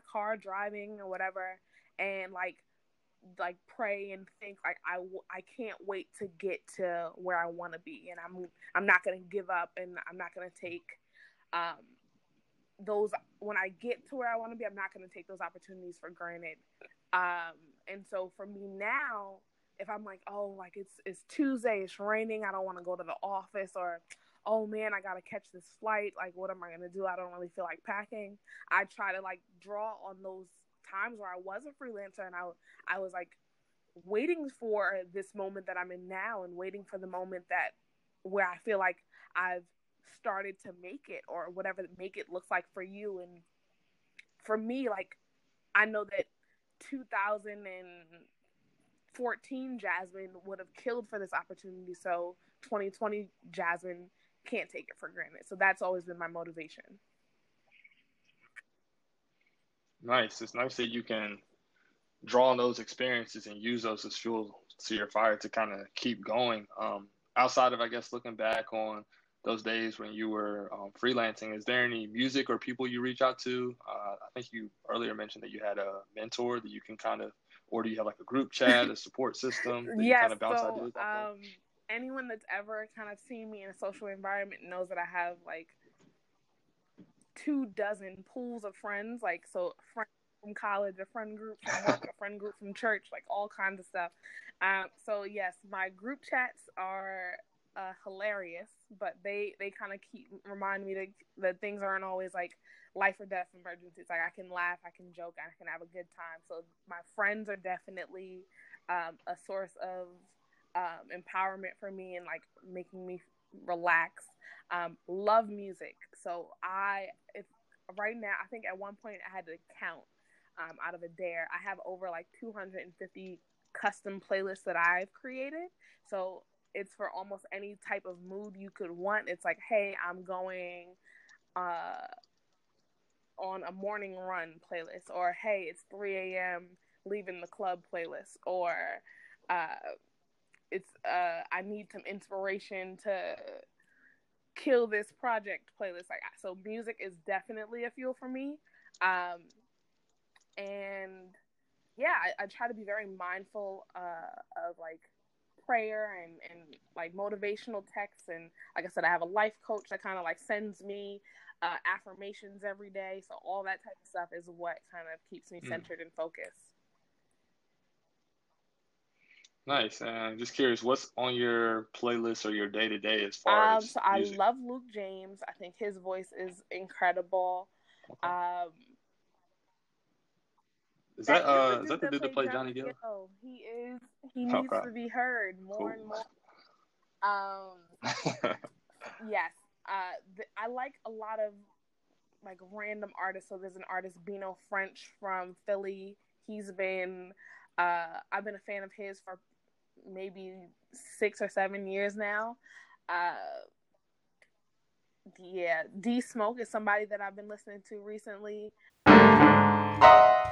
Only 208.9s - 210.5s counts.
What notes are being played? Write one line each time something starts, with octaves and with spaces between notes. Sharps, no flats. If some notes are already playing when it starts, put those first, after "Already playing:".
G#2 D3 G3 A3 A#3
G#2 D3
D#5 E5 F#5 A#5 C6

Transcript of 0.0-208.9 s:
car driving or whatever and like like pray and think like I, I can't wait to get to where I want to be and I'm I'm not going to give up and I'm not going to take um those when I get to where I want to be I'm not going to take those opportunities for granted um and so for me now if I'm like oh like it's it's Tuesday it's raining I don't want to go to the office or oh man I got to catch this flight like what am I to do? I don't really feel like packing. I try to like draw on those times where I was a freelancer and I I was like waiting for this moment that I'm in now and waiting for the moment that where I feel like I've started to make it or whatever make it looks like for you. And for me like I know that 2014 Jasmine would have killed for this opportunity so 2020 Jasmine can't take it for granted so that's always been my motivation Nice. It's nice that you can draw on those experiences and use those as fuel to your fire to kind of keep going. Um, outside of, I guess, looking back on those days when you were um, freelancing, is there any music or people you reach out to? Uh, I think you earlier mentioned that you had a mentor that you can kind of, or do you have like a group chat, a support system that you yes kind of bounce so ideas um anyone that's ever kind of seen me in a social environment knows that I have like two dozen pools of friends like so friends from college a friend group from work a friend group from church like all kinds of stuff um so yes my group chats are uh, hilarious but they they kind of keep remind me that that things aren't always like life or death emergencies. Like i can laugh i can joke i can have a good time. So my friends are definitely um, a source of um, empowerment for me and like making me relax. Um, love music. So i if right now i think at one point i had to count um, out of a dare. I have over like 250 custom playlists that i've created. So it's for almost any type of mood you could want. It's like hey i'm going uh, on a morning run playlist or hey it's 3 a.m leaving the club playlist or uh, it's uh, i need some inspiration to kill this project playlist. Like so music is definitely a fuel for me. Um and yeah I, I try to be very mindful uh of like prayer and and like motivational texts and like i said i have a life coach that kind of like sends me uh affirmations every day so all that type of stuff is what kind of keeps me Mm. centered and focused Nice. And just curious, what's on your playlist or your day to day as far um as so i music? love luke james i think his voice is incredible Okay. um Is that That uh is that the dude that played Johnny Gill? Gill. He is. He needs Okay. to be heard more and more. Um. Yes. Uh. th- I like a lot of like random artists. So there's an artist Bino French from Philly. He's been. Uh. I've been a fan of his for maybe six or seven years now. Uh. Yeah, D Smoke is somebody that I've been listening to recently.